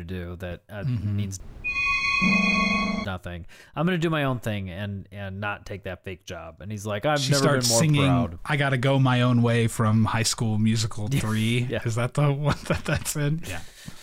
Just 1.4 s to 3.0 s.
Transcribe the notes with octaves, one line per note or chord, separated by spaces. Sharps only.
C#6 C7 D#7
F#3 G#3 A#3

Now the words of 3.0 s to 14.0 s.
nothing. I'm gonna do my own thing and and not take that fake job. And he's like, I've She never been more singing proud. I Gotta Go My Own Way from High School Musical 3. Yeah. Is that the one that that's in? Yeah.